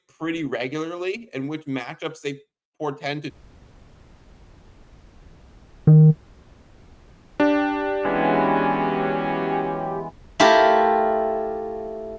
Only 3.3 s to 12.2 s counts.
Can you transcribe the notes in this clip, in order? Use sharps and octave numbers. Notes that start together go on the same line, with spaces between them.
D#3
D4 G4
E2 E3 F#3 G#3 B3 C#4
A3 E4 F4 G4 A#4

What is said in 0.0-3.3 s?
pretty regularly and which matchups they portend to